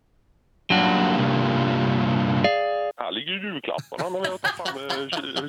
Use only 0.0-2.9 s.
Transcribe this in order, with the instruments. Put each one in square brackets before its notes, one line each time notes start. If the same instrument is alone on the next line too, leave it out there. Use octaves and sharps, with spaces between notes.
[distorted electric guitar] G2 A#2 [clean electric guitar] F#3 F#4
[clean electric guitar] C2
G#4 D5 F5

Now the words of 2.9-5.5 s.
här ligger ju julklapparna när vi har tagit fram eh, ky-